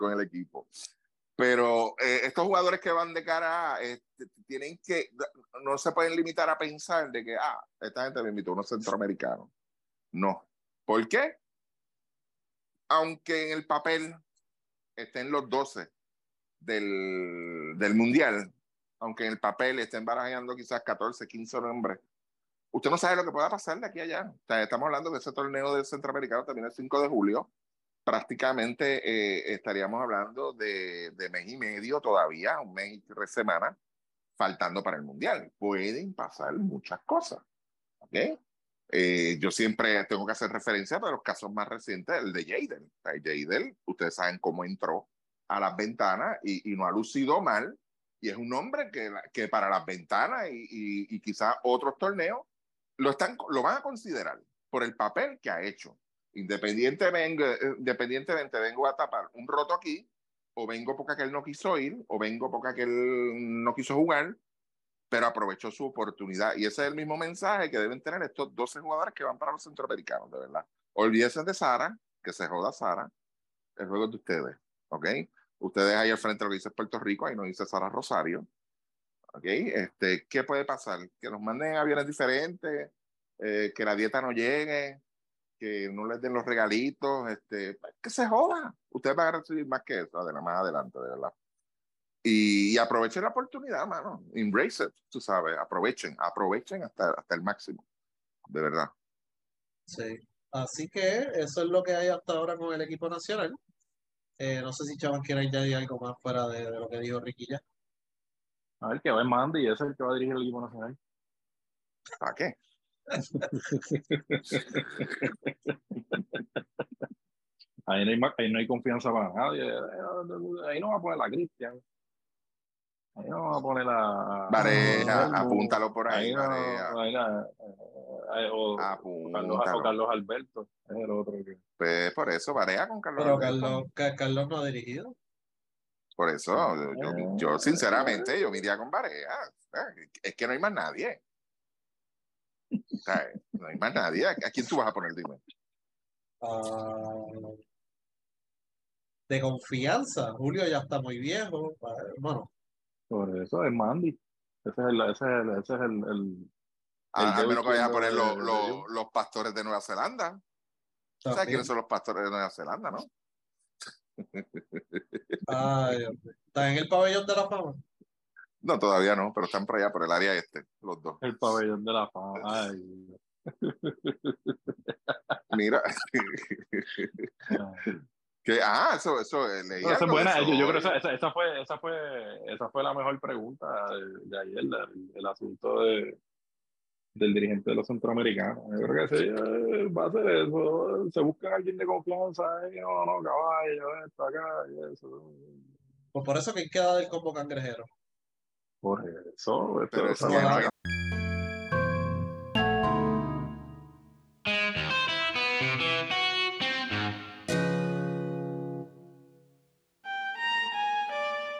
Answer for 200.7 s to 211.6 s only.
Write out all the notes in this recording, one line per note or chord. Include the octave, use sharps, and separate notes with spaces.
F2 G#6 D7
A3
F#2 B2 E3 C5 C#6 G6
A#1 A3 F#5 G#6 F7
D2 B2 G#3 D#4 E4 C6
G#3
D#2
C5
E4
B3
C3
E3
F#4
C4
G#2
C#3 F3 B4 D#5
G5
A#5
G#5
D5